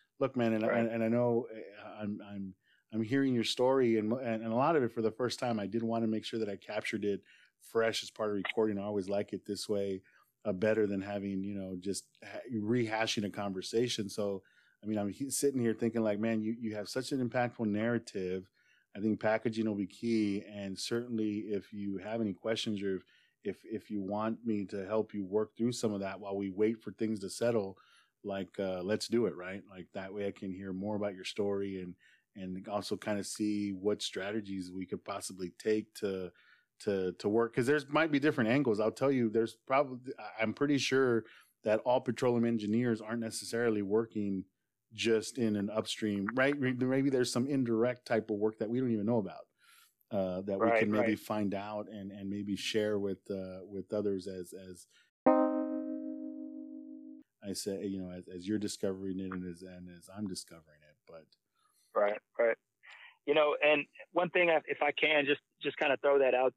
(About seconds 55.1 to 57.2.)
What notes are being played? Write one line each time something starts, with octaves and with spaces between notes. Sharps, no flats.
C4 D#4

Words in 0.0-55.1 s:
look, man, and right. I, and I know eh, I'm I'm I'm hearing your story and, and a lot of it for the first time. I did want to make sure that I captured it fresh as part of recording. I always like it this way, uh, better than having you know just ha- rehashing a conversation. So, I mean, I'm sitting here thinking like, man, you you have such an impactful narrative. I think packaging will be key, and certainly if you have any questions or if if, if you want me to help you work through some of that while we wait for things to settle, like uh, let's do it, right? Like that way I can hear more about your story and and also kind of see what strategies we could possibly take to to to work because there's might be different angles. I'll tell you, there's probably I'm pretty sure that all petroleum engineers aren't necessarily working just in an upstream, right? Maybe there's some indirect type of work that we don't even know about. Uh, that right, we can maybe right. find out and, and maybe share with uh, with others as as